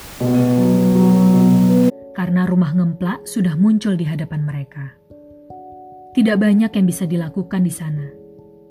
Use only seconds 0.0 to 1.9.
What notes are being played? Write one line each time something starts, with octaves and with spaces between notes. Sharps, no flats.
B2
F#3
F#3
B2
B3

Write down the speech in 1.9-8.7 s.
karena rumah ngemplak sudah muncul di hadapan mereka. Tidak banyak yang bisa dilakukan di sana.